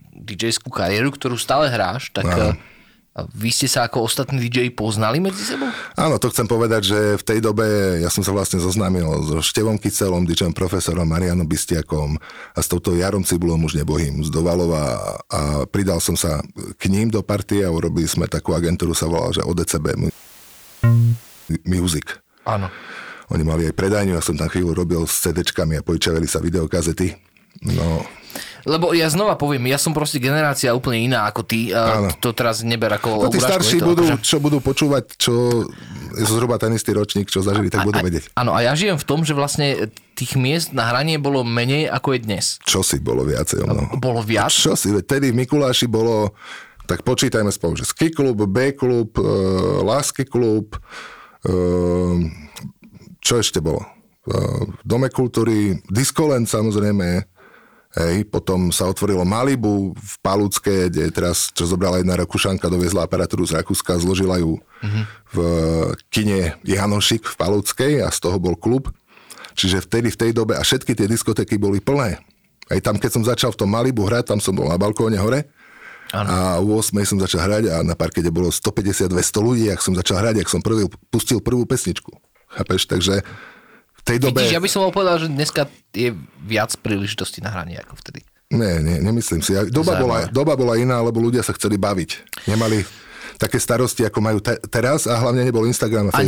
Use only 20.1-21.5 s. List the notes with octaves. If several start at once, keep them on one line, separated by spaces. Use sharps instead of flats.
A#2